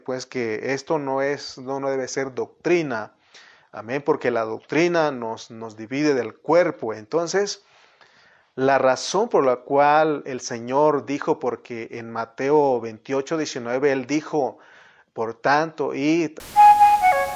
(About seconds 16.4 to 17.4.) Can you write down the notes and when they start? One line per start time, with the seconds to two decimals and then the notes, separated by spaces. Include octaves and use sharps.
16.56 G#5
16.79 G#5
17.01 F#5
17.12 C#5